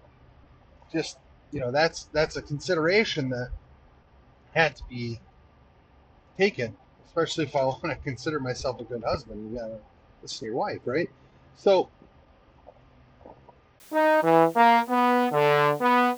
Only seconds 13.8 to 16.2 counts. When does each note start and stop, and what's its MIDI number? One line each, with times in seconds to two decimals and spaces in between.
13.93 14.20 63
14.22 14.45 52
14.56 14.79 58
14.89 15.26 59
15.32 15.72 50
15.81 16.08 59